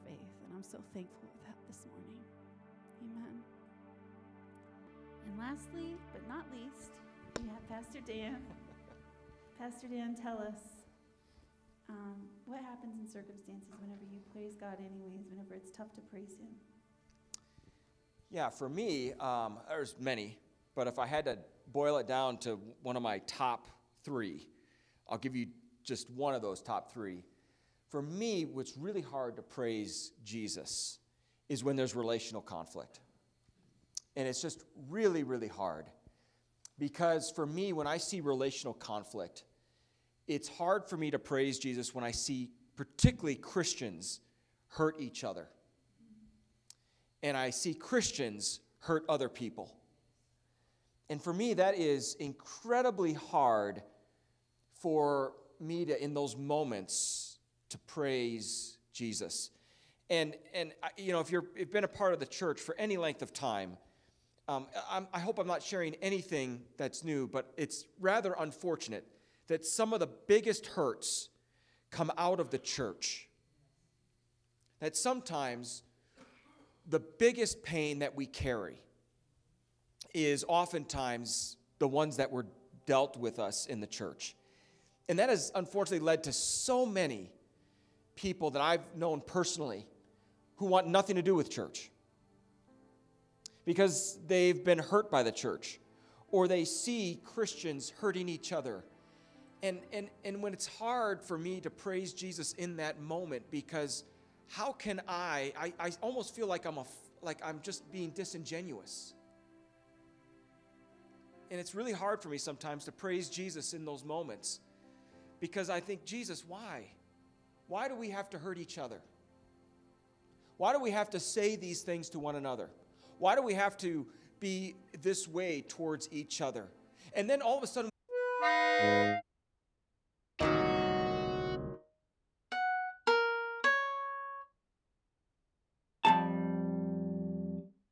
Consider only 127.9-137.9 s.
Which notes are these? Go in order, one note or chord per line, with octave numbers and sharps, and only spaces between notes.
B4
D#4 F5
G#2
D1 C2 A#2 D#3 F#3 G3 F#4 D#5
F#5
A#4
C#5
F2 G3 A5